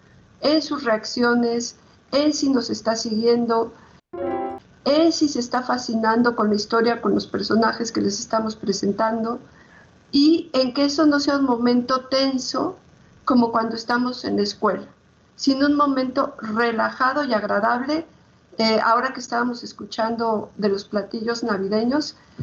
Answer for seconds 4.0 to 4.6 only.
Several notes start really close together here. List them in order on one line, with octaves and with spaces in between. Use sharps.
F4 C#5 C4 E4 G4